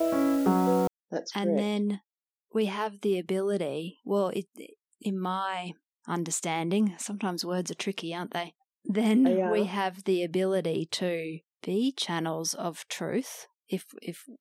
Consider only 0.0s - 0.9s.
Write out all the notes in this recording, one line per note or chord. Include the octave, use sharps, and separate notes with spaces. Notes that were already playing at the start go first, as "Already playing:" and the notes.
Already playing: E4 B4 D#5
C#4
F#3
B4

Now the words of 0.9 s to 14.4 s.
That's and correct. then we have the ability, well, it, in my understanding. Sometimes words are tricky, aren't they? Then they we have the ability to be channels of truth if if